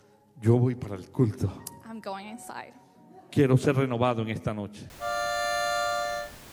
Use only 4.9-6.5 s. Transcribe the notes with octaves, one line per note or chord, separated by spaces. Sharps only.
D5 F5